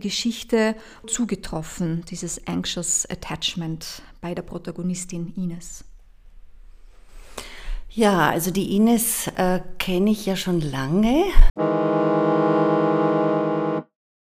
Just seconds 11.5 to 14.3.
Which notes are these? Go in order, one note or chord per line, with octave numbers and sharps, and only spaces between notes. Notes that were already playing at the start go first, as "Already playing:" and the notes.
D#3 E3 G#3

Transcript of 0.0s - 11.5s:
Geschichte zugetroffen, dieses Anxious Attachment bei der Protagonistin Ines? Ja, also die Ines äh, kenne ich ja schon lange,